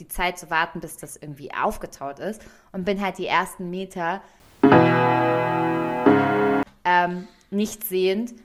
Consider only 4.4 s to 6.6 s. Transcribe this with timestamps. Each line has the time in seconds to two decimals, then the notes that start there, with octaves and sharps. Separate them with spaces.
4.63 C#3
4.72 B2 E3
6.06 G#2 C#3